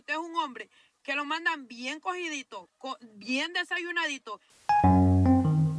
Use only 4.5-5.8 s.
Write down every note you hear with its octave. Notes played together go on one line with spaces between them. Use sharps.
G#5
F#2
C4
D#3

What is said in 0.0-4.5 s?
usted es un hombre que lo mandan bien cogidito, co- bien desayunadito